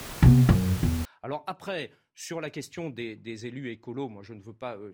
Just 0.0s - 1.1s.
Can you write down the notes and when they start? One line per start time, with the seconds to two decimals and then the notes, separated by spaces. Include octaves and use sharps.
0.22 C3 B3
0.49 F#2
0.83 E2